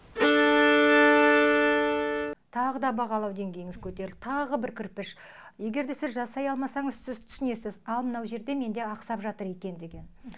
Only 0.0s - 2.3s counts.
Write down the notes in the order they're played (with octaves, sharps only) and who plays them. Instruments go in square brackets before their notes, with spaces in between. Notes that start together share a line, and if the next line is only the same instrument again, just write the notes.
[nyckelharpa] D4 A4